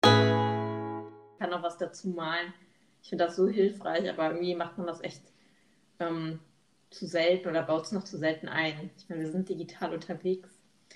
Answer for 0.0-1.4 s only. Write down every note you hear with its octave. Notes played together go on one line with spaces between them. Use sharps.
A2 C#4 G#4 B4 E5